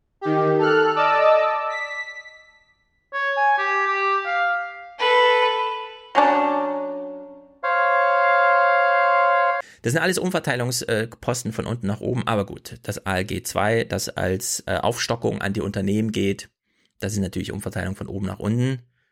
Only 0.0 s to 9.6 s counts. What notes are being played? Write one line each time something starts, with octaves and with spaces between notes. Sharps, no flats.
D#3 G4
A4 F6 F#6
D5 D#5 A5 D6 E6
B6
C#5
G#5
G4
G4
F5
A4 B4
F#3 C#4 D4
C5 C#5 F5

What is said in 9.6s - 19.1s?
Das sind alles Umverteilungsposten von unten nach oben, aber gut, das ALG 2, das als äh, Aufstockung an die Unternehmen geht, das ist natürlich Umverteilung von oben nach unten.